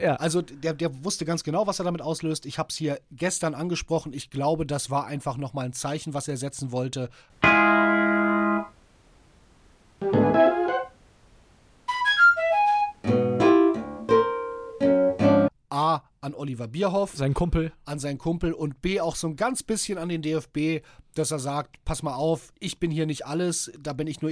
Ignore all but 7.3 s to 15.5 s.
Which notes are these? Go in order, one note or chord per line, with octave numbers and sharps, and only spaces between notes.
G#3 E4 F4 G#4
G3
G#2 D3 A3 B3 G#4
C4 E4 E5 G#5
F4 G#4
C5 F#5
B5
G#6
F6
E5
G#5
G#5
G#2 B2
E4 F4 G4
D2
A#4 C5
F#2 C#4
G#2 F3 C#4 D4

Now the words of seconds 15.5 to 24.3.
A, an Oliver Bierhoff. Sein Kumpel. An seinen Kumpel. Und B, auch so ein ganz bisschen an den DFB, dass er sagt, pass mal auf, ich bin hier nicht alles, da bin ich nur